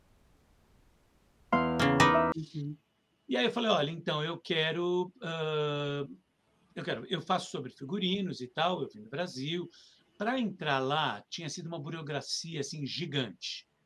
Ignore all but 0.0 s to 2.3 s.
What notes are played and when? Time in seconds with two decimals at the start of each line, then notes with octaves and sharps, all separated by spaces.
1.52 E2 F5 C6
1.79 C#3 A#3
2.00 D#4 A#4 B4 D6
2.14 E5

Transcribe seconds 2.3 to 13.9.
Uhum. E aí eu falei, olha, então eu quero, uh, eu quero, eu faço sobre figurinos e tal, eu vim do Brasil. Para entrar lá tinha sido uma burocracia assim gigante,